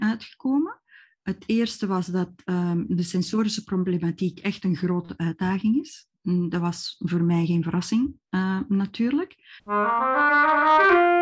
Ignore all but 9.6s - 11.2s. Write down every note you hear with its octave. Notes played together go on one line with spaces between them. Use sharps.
G#3
A#3
C4
D4
D4
D#4
D4
D#4
G4
F4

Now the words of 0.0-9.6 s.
uitgekomen. Het eerste was dat ehm, de sensorische problematiek echt een grote uitdaging is. Mm, Dat was voor mij geen verrassing, eh, natuurlijk.